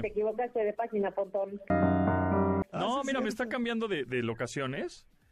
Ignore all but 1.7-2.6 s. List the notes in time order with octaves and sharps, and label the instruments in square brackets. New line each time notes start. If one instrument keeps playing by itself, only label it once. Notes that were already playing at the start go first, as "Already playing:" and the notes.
Already playing: [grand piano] F#2 D#3 G3 D#5 F5
F#2
F#2
G3